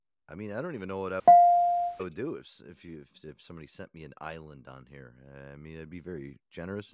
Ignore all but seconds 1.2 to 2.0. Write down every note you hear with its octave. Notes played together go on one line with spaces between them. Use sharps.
F5